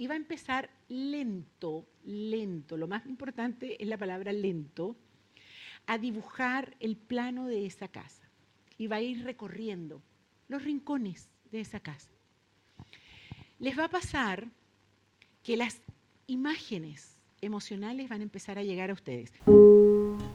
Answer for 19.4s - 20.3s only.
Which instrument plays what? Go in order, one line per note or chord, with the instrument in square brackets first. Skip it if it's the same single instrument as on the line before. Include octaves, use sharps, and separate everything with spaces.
[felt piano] G#3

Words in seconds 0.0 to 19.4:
Va a empezar lento, lento. Lo más importante es la palabra lento a dibujar el plano de esa casa y va a ir recorriendo los rincones de esa casa. Les va a pasar que las imágenes emocionales van a empezar a llegar a ustedes.